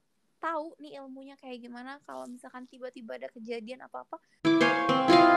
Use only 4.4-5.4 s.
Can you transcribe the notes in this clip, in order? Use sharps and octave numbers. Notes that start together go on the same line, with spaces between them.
E4 D6
C5 C#5 F5 G#5
C4
E4 F4 D#5 F5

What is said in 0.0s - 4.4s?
tahu nih ilmunya kayak gimana kalau misalkan tiba-tiba ada kejadian apa apa